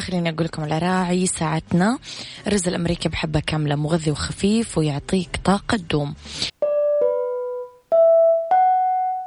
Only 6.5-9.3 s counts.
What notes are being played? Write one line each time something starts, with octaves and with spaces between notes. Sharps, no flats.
D5
B4
E5
F#5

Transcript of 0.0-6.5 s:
خليني أقول لكم على راعي ساعتنا. الرز الأمريكي بحبة كاملة مغذي وخفيف ويعطيك طاقة دوم